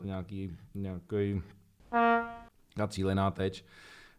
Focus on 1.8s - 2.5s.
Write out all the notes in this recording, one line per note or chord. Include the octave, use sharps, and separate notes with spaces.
A#3